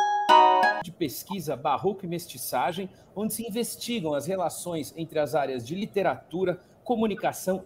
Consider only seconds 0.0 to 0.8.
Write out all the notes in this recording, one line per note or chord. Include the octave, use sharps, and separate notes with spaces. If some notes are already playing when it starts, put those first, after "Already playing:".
Already playing: G#5
D#4 F#4 C#5 F#5 B5
G#5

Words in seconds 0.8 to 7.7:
de pesquisa Barroco e Mestiçagem, onde se investigam as relações entre as áreas de literatura, comunicação